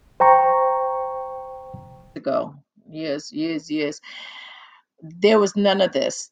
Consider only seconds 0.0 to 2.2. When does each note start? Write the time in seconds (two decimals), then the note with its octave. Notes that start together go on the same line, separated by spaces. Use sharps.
0.20 C5 G5 A#5 C#6